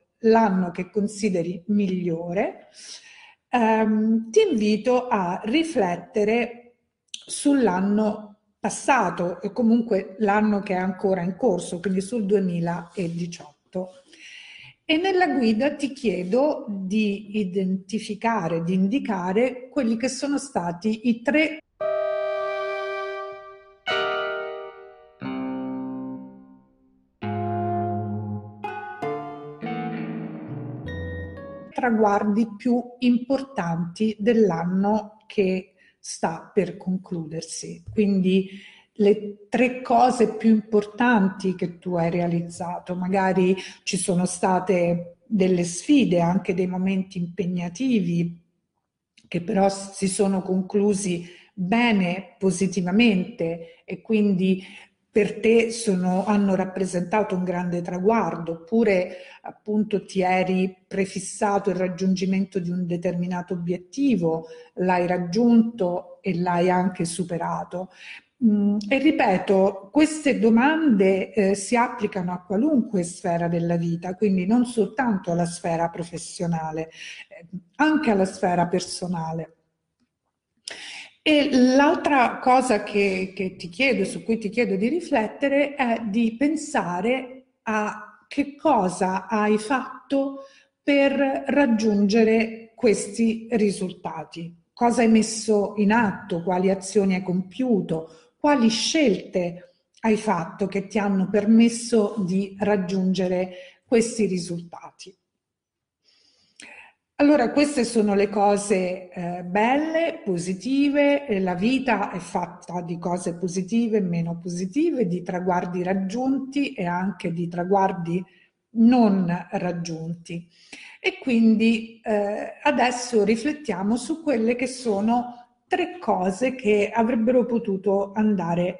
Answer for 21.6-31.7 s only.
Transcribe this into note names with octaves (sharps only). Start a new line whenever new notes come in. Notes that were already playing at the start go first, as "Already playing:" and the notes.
G4 D#5 E5
G4 A#4 D#5 E5 F#5
C2 C3
G#2 F4
F#4 G#4
D3 A4 F5
F#2 E3 A3 A#3 F#5
E2 G2 D#3
B2 D3
F2 B4 A#6
C#5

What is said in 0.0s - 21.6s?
l'anno che consideri migliore, ehm, ti invito a riflettere sull'anno passato e comunque l'anno che è ancora in corso, quindi sul 2018. E nella guida ti chiedo di identificare, di indicare quelli che sono stati i tre